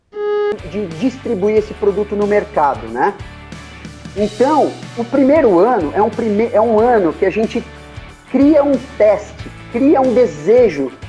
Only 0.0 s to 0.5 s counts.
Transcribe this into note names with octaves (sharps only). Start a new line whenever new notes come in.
G#4